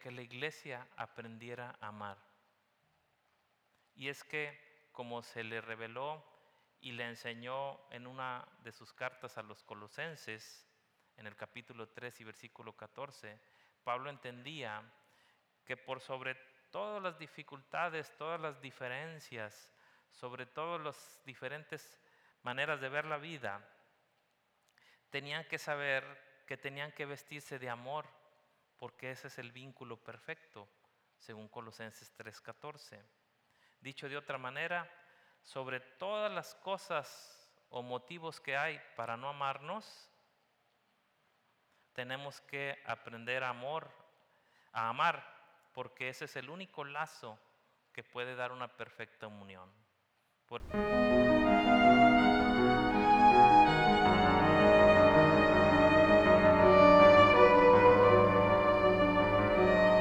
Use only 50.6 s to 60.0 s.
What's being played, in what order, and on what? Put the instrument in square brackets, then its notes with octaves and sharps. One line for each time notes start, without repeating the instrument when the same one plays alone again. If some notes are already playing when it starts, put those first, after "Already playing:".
[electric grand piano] G#3 [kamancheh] D#5
[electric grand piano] B3
B2
D#4
[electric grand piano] G#3 [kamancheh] F5
[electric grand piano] B3
B2
D#4
[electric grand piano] G#3 [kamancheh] F#5
[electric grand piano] B3
B2
D#4
[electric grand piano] G#3 [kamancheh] G#5
[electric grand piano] B3
B2
D#4
[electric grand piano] D#3 [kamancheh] F#5
[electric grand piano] G#3
F#2
D4
[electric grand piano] D#3 [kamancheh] D#5
[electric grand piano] G#3
F#2
D4
[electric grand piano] D#3 [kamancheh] D#5
[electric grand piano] G#3
F#2
D4
D#3
G#3
F#2
D4
[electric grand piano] F#3 [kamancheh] D5
[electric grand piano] D4
G#2
G#2
[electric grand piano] F#3 [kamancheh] B4
[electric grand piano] D4
G#2
G#2
[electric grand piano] F#3 [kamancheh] D5
[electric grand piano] D4
G#2
G#2
F#3
D4
G#2
G#2
[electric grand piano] F#3 [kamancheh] D#5
[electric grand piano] D4